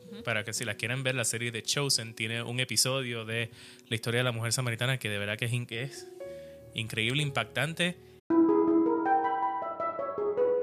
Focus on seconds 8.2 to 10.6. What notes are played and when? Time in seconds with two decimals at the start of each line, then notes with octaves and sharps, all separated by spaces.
8.30 E4
8.49 G#4
8.68 E4
8.86 A#4
9.06 G5
9.24 B5
9.42 B5
9.62 E5
9.80 E5
9.99 C#5
10.18 G#4
10.37 B4